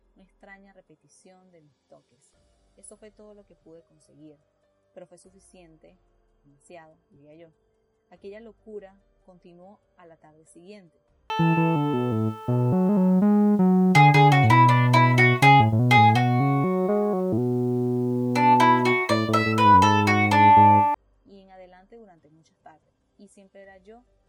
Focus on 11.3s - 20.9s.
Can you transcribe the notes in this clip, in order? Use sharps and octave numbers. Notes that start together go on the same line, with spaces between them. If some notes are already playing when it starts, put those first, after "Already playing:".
Already playing: A4
E3
E3
D3
B2
A2
B2
F#3
G#3
F#3
G#3
F#3
D3 G#4
D3 G#4
C#3 F#4
A2
B2 E4
D4
E4
F#4
C#3 G#4
A2
A2
B2
G#4
A2
B2 F#4
C#3
F#3
G#3
F#3
A2
B2
D4
E4
F#4
A2 D5
A2
E5
A2
B4
G#2
F#2
G#2 A4
F#4
D4
G#2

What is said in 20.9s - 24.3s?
y en adelante durante muchas tardes, y siempre era yo